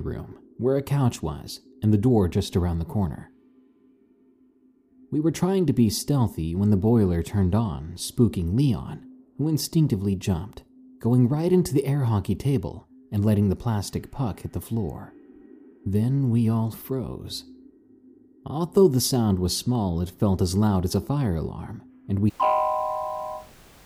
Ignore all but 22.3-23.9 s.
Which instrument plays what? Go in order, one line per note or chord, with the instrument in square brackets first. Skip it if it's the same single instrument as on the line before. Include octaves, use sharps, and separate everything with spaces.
[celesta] D#5 F#5 G5 B5 C6